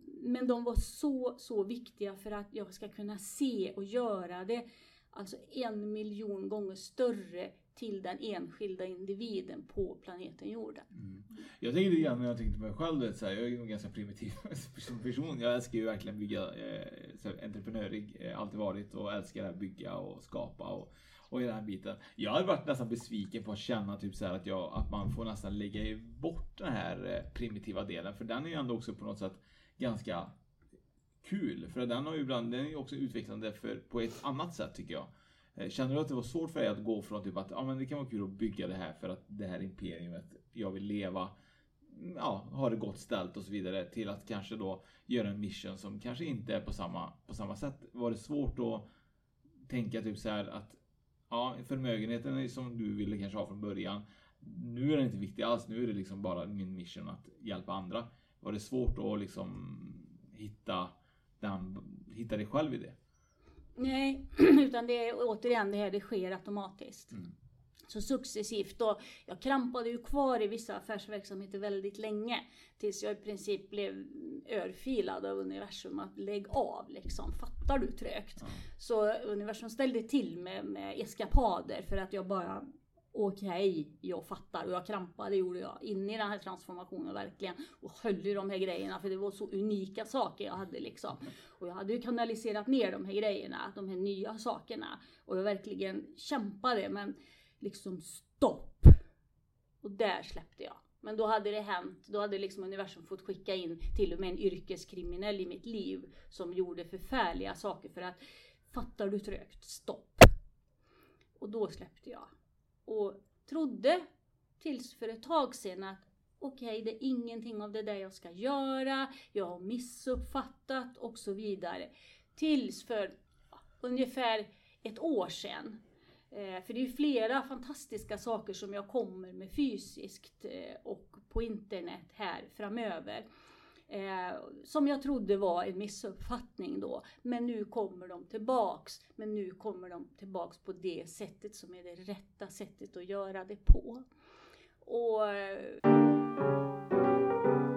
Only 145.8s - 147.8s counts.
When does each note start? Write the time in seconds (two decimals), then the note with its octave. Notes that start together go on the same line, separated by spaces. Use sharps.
145.84 D3 A#3 D4 G4
146.37 C#3 G3 C#4
146.91 B2 G3 C#4 F#4
147.04 G4
147.18 G4
147.30 A#4
147.44 C#3 G3 B3 B4